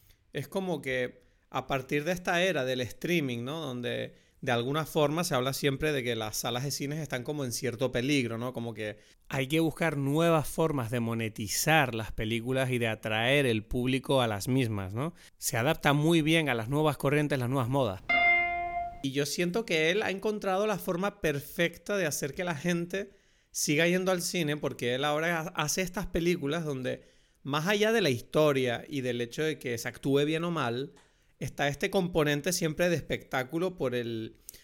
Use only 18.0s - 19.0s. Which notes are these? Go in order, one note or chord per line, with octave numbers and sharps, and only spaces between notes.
F4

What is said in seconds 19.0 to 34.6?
Y yo siento que él ha encontrado la forma perfecta de hacer que la gente siga yendo al cine porque él ahora hace estas películas donde más allá de la historia y del hecho de que se actúe bien o mal, está este componente siempre de espectáculo por el